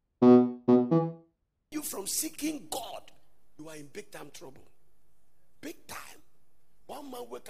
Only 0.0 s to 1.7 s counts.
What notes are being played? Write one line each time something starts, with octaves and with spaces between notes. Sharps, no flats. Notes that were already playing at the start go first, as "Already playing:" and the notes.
B2
B2
E3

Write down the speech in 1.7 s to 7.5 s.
you from seeking God. You are in big time trouble. Big time. One man wake